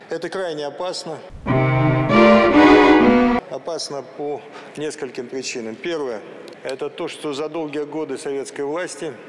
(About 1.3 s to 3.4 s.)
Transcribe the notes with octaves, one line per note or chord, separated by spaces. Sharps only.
C3 D#3
A3 F4 G4 A#4 D5
D4 D#4 F#4 G#4 B4
A#3 B3